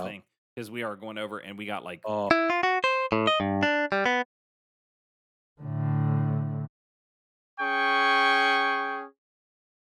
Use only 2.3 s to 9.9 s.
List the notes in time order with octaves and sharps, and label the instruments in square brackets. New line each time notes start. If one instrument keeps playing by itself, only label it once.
[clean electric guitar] E4
F4
F#4
C5
A2
D#5
G2
D4
G3
B3
[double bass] A2 D3
[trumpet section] C#4 G#4 G5 C#6